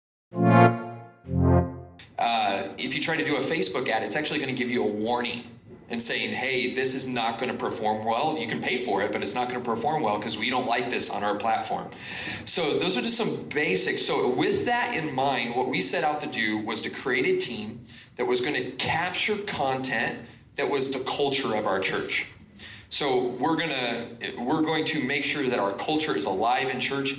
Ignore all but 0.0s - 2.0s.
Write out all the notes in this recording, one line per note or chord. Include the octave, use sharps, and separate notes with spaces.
A#2 F3 A3 C#4 F4
F2 C3 F3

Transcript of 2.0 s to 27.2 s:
uh, if you try to do a Facebook ad, it's actually going to give you a warning and saying, hey, this is not going to perform well. You can pay for it, but it's not going to perform well because we don't like this on our platform. So, those are just some basics. So, with that in mind, what we set out to do was to create a team that was going to capture content that was the culture of our church. So we're gonna we're going to make sure that our culture is alive in church,